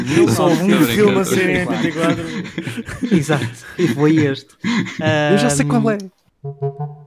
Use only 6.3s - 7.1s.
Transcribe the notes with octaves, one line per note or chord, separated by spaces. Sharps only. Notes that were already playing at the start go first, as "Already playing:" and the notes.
C#3
C#3
D3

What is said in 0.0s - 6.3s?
Só houve um filme a brincando, ser em tô 84. Exato, e foi este. Eu já sei qual é.